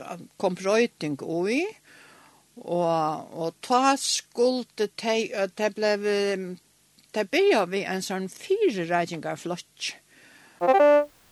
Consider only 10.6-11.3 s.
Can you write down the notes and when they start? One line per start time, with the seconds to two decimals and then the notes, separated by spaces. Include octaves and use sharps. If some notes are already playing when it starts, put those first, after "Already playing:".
10.62 F3
10.67 C4
10.73 G4
10.79 D4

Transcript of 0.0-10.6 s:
kom røyting ui, og, og ta skulde te, det blev te byrja vi en sånn fire reitingar flotsk.